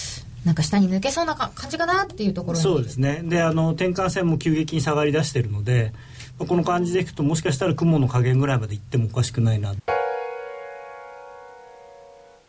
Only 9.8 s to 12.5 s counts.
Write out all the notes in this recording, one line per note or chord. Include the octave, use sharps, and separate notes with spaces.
A#4 B4 C#5 F5 F#5 G#5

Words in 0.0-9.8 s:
なんか下に抜けそうな感じかなっていうところそうですね。であの転換線も急激に下がりだしてるのでこの感じでいくともしかしたら雲の加減ぐらいまでいってもおかしくないな。